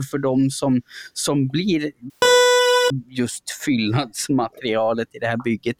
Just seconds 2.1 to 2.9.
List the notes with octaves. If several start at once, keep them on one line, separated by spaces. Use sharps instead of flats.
B4